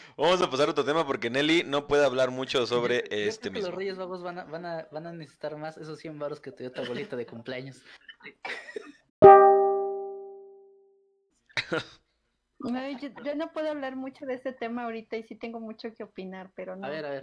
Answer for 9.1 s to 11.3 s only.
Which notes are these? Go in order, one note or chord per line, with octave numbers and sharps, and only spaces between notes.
G4 D#5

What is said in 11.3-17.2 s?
No, yo, yo no puedo hablar mucho de este tema ahorita y sí tengo mucho que opinar, pero no, ver, a ver.